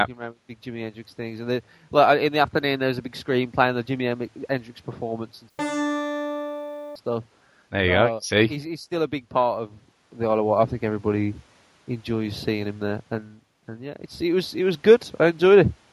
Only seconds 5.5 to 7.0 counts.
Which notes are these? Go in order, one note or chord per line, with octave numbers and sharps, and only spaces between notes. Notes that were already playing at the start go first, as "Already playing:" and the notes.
D4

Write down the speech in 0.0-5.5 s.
walking around with big Jimi Hendrix things. And they, like in the afternoon, there's a big screen playing the Jimi Hem- Hendrix performance and